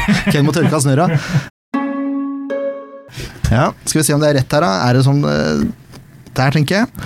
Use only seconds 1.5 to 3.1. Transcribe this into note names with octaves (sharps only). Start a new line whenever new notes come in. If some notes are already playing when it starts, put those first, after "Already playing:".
C#4
C#5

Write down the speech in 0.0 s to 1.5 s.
Ken må tørke av snørra.